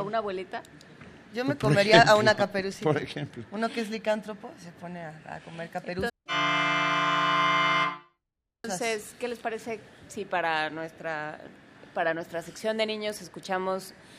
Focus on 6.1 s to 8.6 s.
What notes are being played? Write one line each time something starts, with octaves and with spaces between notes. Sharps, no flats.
D3 F3 E5 C6 D6 F#6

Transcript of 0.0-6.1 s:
¿A una abuelita? Yo me comería a una caperucita. Por ejemplo. Uno que es licántropo se pone a, comer caperuzas.